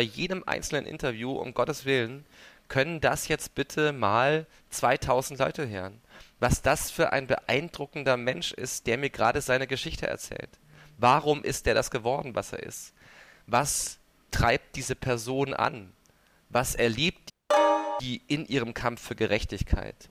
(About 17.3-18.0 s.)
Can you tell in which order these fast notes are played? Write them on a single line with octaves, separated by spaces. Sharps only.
D5 G#4 D#4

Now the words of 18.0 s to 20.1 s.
die in ihrem Kampf für Gerechtigkeit?